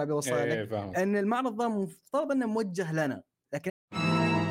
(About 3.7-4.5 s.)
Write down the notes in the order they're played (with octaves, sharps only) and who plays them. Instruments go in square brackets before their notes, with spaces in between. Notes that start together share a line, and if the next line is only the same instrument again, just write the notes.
[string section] D#2 E3 E6 [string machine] G#2 E4 A#5